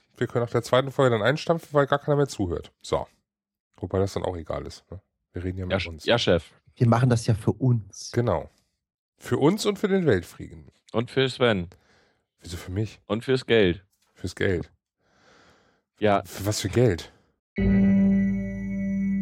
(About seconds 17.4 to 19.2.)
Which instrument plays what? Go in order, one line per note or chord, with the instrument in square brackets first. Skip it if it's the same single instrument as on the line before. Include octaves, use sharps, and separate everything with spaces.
[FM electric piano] A1 G2 G3 B6 C#7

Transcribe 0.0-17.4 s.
wir können nach der zweiten Folge dann einstampfen, weil gar keiner mehr zuhört. So. Wobei das dann auch egal ist. Ne? Wir reden ja Ja, mit Sch- uns. ja, Chef. Wir machen das ja für uns. Genau. Für uns und für den Weltfrieden. Und für Sven. Wieso für mich? Und fürs Geld. Fürs Geld. Ja, Für was für Geld?